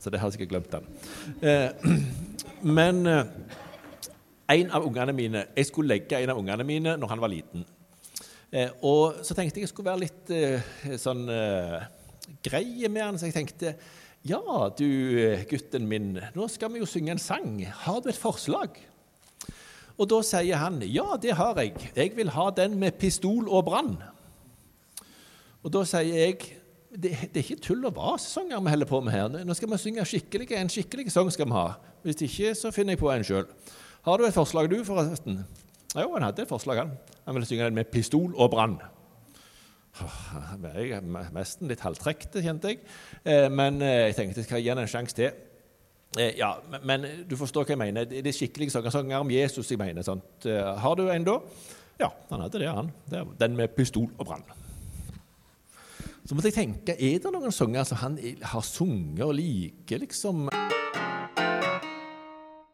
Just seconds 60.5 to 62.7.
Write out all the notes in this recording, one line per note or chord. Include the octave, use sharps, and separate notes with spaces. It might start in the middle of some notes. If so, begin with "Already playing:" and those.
G3 G#4
A4 A#4 D5
C3 F3 G#3 C#4
F3 A3 D#4 F4 B4 G5
F2 C3 F#3 C#5
D#4